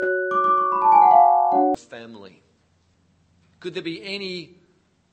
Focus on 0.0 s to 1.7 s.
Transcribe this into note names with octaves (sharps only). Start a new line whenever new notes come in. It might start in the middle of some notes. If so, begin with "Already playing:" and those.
Already playing: F#4 C#5 F#6
D6
D6
C#6
B5
A5
G#5
F#5
F5
D4 F#4 C#5 F#5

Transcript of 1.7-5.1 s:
family. Could there be any